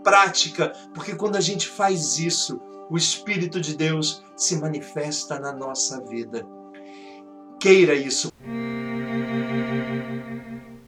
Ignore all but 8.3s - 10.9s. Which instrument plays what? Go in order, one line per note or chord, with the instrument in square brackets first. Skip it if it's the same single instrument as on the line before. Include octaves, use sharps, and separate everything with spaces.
[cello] C3 A#3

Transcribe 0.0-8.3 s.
prática, porque quando a gente faz isso, o Espírito de Deus se manifesta na nossa vida. Queira isso